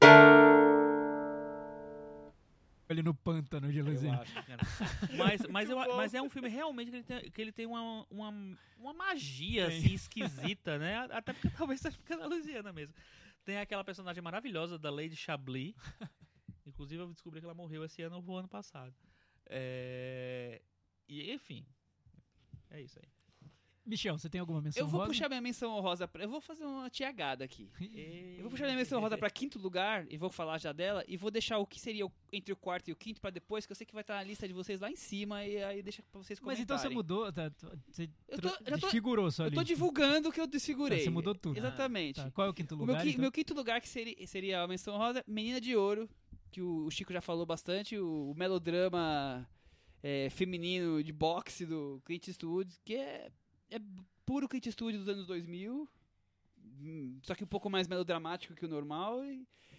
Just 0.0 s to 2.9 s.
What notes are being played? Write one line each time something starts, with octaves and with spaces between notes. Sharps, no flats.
D3 A3 D4 A#4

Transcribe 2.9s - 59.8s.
ali no pântano de eu Luzinha. acho, cara. Mas, mas, eu, mas é um filme realmente que ele tem, que ele tem uma, uma, uma magia assim, esquisita, né? Até porque talvez seja porque é na Louisiana mesmo. Tem aquela personagem maravilhosa da Lady Chablis. Inclusive, eu descobri que ela morreu esse ano ou ano passado. É... E, enfim. É isso aí. Michel, você tem alguma menção Eu vou rosa? puxar minha menção honrosa. Pra... Eu vou fazer uma tiagada aqui. Eu vou puxar minha menção honrosa pra quinto lugar e vou falar já dela. E vou deixar o que seria o- entre o quarto e o quinto pra depois, que eu sei que vai estar na lista de vocês lá em cima. E aí deixa pra vocês Mas comentarem. então você mudou, tá, tu- você Eu tô- tro- desfigurou sua Eu tô divulgando o que eu desfigurei. Tá, você mudou tudo. Exatamente. Tá, qual é o quinto O lugar? meu, qui- então? meu quinto lugar que seria, seria a menção rosa, Menina de Ouro, que o, o Chico já falou bastante, o, o melodrama é, feminino de boxe do Clint Eastwood, que é, é puro Clint Eastwood dos anos 2000, hum, só que um pouco mais melodramático que o normal, e